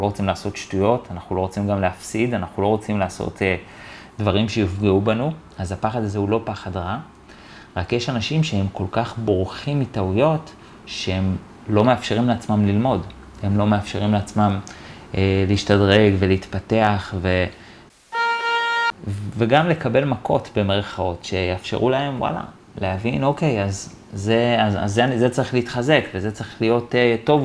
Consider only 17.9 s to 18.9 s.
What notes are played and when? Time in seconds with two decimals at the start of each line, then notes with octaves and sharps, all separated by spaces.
18.14 A#4
18.43 A#4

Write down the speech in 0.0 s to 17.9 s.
לא רוצים לעשות שטויות, אנחנו לא רוצים גם להפסיד, אנחנו לא רוצים לעשות דברים שיפגעו בנו, אז הפחד הזה הוא לא פחד רע, רק יש אנשים שהם כל כך בורחים מטעויות, שהם לא מאפשרים לעצמם ללמוד, הם לא מאפשרים לעצמם uh, להשתדרג ולהתפתח ו,